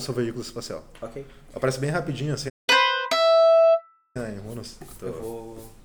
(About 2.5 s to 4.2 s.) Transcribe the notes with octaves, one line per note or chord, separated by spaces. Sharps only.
B4 C5
E5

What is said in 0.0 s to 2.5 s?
seu veículo espacial. Ok. Aparece bem rapidinho assim,